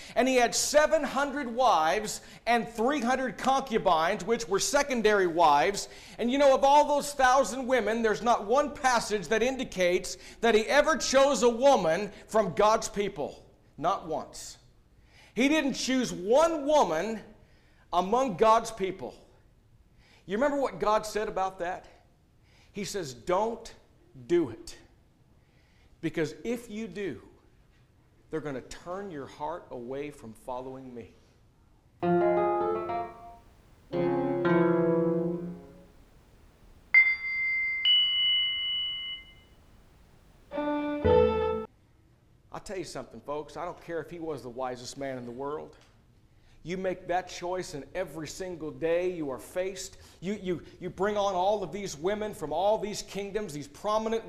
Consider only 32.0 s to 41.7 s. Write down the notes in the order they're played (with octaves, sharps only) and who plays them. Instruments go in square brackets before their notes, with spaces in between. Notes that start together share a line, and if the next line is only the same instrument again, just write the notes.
[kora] F3
G#3
G#4
A4
A3
A#3
[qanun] C#3 F3 [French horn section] C4 C#4
[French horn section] E3 [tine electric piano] F3 [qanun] E4 C#5
[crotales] C7
F#7
[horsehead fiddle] D4
[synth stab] E2 A3 B4 [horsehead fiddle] A4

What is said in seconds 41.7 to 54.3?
I'll tell you something, folks. I don't care if he was the wisest man in the world. You make that choice, and every single day you are faced. You, you, you bring on all of these women from all these kingdoms, these prominent